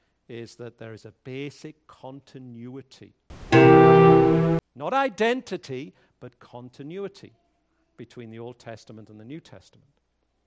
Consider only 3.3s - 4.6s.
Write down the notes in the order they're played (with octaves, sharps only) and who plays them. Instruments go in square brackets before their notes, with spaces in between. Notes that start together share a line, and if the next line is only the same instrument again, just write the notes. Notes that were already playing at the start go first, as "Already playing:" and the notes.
[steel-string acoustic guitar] C3 [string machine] E3 [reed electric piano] E4 A#4 [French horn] G4